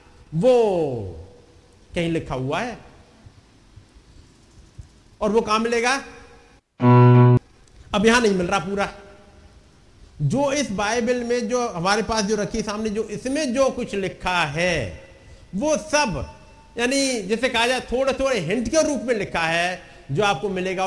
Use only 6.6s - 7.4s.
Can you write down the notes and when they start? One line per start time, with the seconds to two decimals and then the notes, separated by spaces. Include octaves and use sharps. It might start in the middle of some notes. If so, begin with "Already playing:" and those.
6.81 B2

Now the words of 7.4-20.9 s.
अब यहाँ नहीं मिल रहा पूरा। जो इस बाइबल में जो हमारे पास जो रखी सामने, जो इसमें जो कुछ लिखा है, वो सब, यानी जैसे कहा जाए थोड़े थोड़े हिंट के रूप में लिखा है, जो आपको मिलेगा